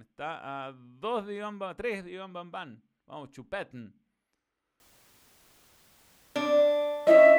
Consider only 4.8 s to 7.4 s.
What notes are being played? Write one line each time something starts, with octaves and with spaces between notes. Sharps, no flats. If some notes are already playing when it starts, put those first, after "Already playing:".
D4
C#4 E4 D#5 E5